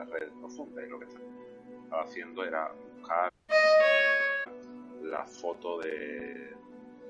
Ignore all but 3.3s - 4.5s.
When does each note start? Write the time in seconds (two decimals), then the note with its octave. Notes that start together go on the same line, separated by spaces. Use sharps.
3.51 D#5
3.83 C#5